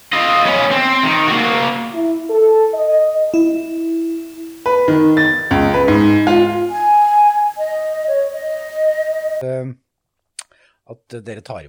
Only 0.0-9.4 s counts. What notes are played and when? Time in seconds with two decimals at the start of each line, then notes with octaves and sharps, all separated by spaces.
0.13 F4 D#5
0.45 B3 C#4
0.71 C4
1.03 D#3
1.27 A#3 F#4
1.93 E4
2.30 A4
2.74 D#5
3.34 E4
4.66 B4
4.88 D#3
5.17 A6
5.51 C#2
5.74 B4
5.88 G#2
6.27 F4
6.69 G#5
7.58 D#5
8.07 C#5
8.31 D#5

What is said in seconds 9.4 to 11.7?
eh, at dere tar